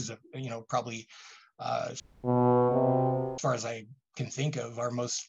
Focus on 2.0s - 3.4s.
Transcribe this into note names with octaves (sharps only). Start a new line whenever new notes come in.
B2
C3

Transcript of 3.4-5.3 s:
far as I can think of, our most,